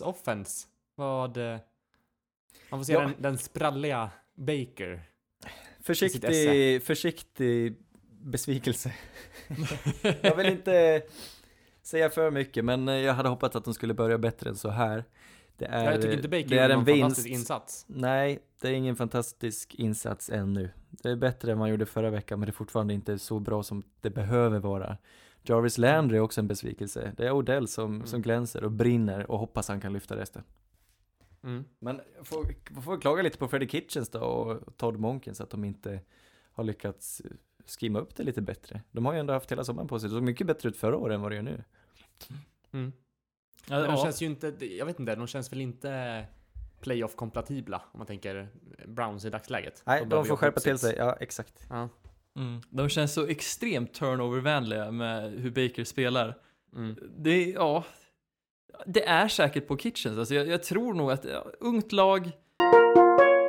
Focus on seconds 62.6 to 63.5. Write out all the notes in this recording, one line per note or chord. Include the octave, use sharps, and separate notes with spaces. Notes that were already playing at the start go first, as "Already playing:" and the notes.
Already playing: F4 A#5
A#4
F4
C#5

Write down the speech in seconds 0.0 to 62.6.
offense. Vad... eh, Man får se Ja. den, den spralliga Baker. Försiktig, försiktig besvikelse. jag vill inte säga för mycket, men eh, jag hade hoppats att de skulle börja bättre än så här. Det är, jag tycker inte Baker det är en vinst. fantastisk insats. Nej, det är ingen fantastisk insats ännu. Det är bättre än man gjorde förra veckan, men det är fortfarande inte så bra som det behöver vara. Jarvis Landry är också en besvikelse. Det är Odell som, Mm. som glänser och brinner och hoppas han kan lyfta resten. Mm. Men jag får, jag får klaga lite på Freddie Kitchens då och Todd Monkins att de inte har lyckats skriva upp det lite bättre. De har ju ändå haft hela sommaren på sig. Det såg mycket bättre ut förra året än vad det gör nu. Mm. Ja, de ja. känns ju inte, jag vet inte, de känns väl inte playoff-kompatibla om man tänker Browns i dagsläget. Nej, de, behöver får skärpa till sig. Ja, exakt. Ja. Mm. De känns så extremt turnovervänliga med hur Baker spelar. Mm. Det, ja, det är säkert på Kitchens. Alltså jag, jag tror nog att ja, ungt lag,